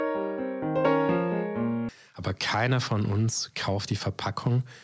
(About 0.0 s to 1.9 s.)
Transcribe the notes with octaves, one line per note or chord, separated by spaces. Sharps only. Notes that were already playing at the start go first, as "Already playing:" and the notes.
Already playing: D#4 A#4 C#5
G3
C4
D#3
C5
C#4 A#4 C#5
F3
G#3
A#2